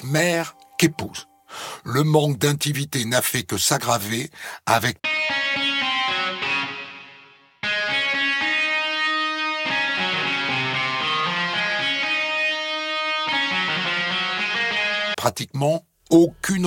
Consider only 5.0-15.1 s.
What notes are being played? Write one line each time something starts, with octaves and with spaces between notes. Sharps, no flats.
D#4
C#4
C#4
C4
F#3
C#3
G#3
C#4
C#4
D#4
C4
C#4
F#3
D#3
C#3
C3
C3
D#3
F3
G#3
C#4
D#4
D#4
C#4
F#3
D#3
F#3
F3
F#3
G#3
A#3
G#3